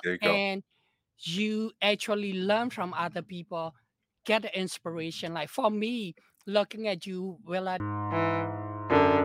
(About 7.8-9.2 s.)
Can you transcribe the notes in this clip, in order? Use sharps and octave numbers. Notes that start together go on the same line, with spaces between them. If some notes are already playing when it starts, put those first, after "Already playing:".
Already playing: G#2
E3
F#2 D3